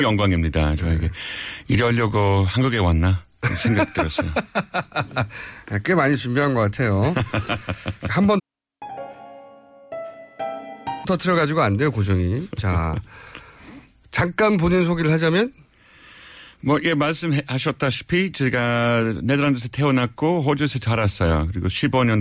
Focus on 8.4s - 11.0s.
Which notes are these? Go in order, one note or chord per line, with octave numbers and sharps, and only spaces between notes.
G#5
G5
C#5 F5
E5
E5 G5
G5 A#5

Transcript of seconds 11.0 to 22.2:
터트려 가지고 안 돼요, 고정이. 자, 잠깐 본인 소개를 하자면 뭐, 예, 말씀하셨다시피 제가 네덜란드에서 태어났고 호주에서 자랐어요. 그리고 15년